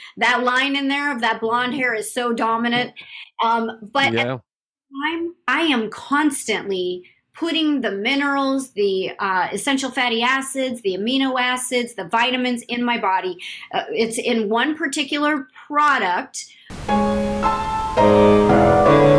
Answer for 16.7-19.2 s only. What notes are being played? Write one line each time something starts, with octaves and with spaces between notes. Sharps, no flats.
G#3 C#5 G#5
A5 C6 E6
G#2 C5 D5 D#5 A#5
E1 E3 D5 F5 F#5
D3 E4 B4 C#5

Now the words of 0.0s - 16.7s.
that line in there of that blonde hair is so dominant. Um, but yeah. time, I am constantly putting the minerals, the uh, essential fatty acids, the amino acids, the vitamins in my body. Uh, it's in one particular product